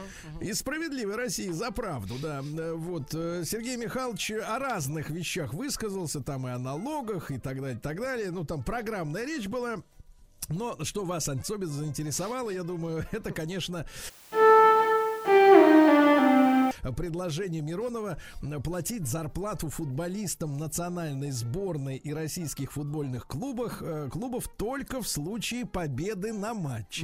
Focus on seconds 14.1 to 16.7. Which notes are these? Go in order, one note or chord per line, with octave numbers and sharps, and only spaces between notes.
A4
G4
D#4
D4
C4